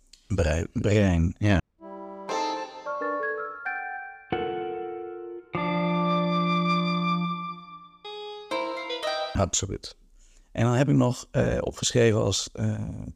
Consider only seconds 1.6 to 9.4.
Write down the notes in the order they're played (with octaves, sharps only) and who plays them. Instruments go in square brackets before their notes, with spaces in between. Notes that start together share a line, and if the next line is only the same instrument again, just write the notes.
[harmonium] G3 E4
[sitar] C4 [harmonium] D#4 G#4 [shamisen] A4 C5 [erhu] A5
[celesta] D5 C#6 F6
D4 A#4 B4 D5 C#6 A6
A4 G#6
E6 F6
F#5 G5 G6 A6 D7
[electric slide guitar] F4 A4 A#4 F#5
[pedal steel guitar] F3 D4 [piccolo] D6
[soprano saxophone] G#4
[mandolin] E4 [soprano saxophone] A#4 [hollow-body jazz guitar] C5
[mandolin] F5
[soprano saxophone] B4
[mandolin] D#5 G5 [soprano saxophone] E5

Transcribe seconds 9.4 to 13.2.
Absoluut. En dan heb ik nog eh, opgeschreven als eh,